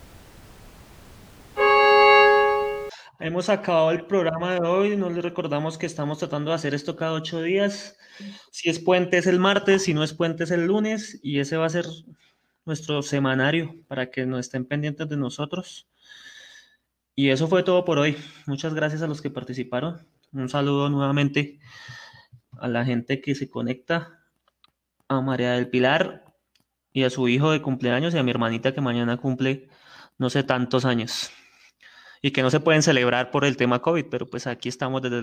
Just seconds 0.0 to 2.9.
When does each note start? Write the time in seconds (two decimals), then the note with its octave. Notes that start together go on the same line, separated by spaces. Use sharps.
1.57 G#4 C#5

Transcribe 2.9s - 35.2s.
Hemos acabado el programa de hoy. Nos les recordamos que estamos tratando de hacer esto cada ocho días. Si es puente es el martes, si no es puente es el lunes y ese va a ser nuestro semanario para que no estén pendientes de nosotros. Y eso fue todo por hoy. Muchas gracias a los que participaron. Un saludo nuevamente a la gente que se conecta, a María del Pilar y a su hijo de cumpleaños y a mi hermanita que mañana cumple no sé tantos años y que no se pueden celebrar por el tema COVID, pero pues aquí estamos desde